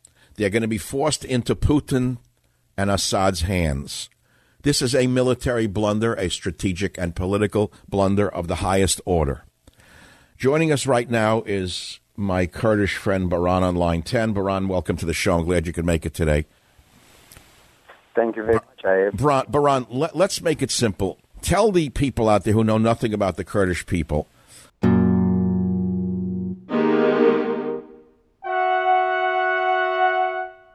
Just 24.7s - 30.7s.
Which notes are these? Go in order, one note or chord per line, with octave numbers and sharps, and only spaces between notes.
F#2 A#2
D#3 G#3 A#3 B3 D#4 G4
F#4 E5 F#5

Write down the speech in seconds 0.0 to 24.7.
They're going to be forced into Putin and Assad's hands. This is a military blunder, a strategic and political blunder of the highest order. Joining us right now is my Kurdish friend Baran on line 10. Baran, welcome to the show. I'm glad you could make it today. Thank you very much. Baran, Baran let, let's make it simple. Tell the people out there who know nothing about the Kurdish people